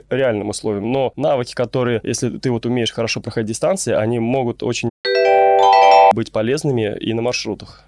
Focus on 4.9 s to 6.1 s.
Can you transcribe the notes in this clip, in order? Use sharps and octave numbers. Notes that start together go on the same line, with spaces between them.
G4 B4
B4 E5
D5 G5
A5
G5 B5
B4 E5
D5 G5
E5 A5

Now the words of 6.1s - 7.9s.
быть полезными и на маршрутах.